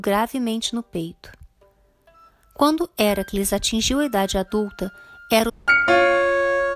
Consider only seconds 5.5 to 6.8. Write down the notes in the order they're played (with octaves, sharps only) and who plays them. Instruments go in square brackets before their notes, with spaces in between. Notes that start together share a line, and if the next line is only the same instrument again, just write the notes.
[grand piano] F6 C#7
[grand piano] F4 [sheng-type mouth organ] C#5